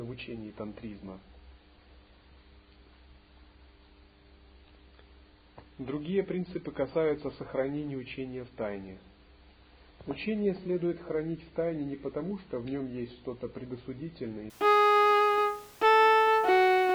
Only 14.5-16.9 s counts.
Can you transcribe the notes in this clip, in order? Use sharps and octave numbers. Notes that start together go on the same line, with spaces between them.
G#4
A4
F#4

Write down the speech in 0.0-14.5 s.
в учении тантризма. Другие принципы касаются сохранения учения в тайне. Учение следует хранить в тайне не потому, что в нем есть что-то предосудительное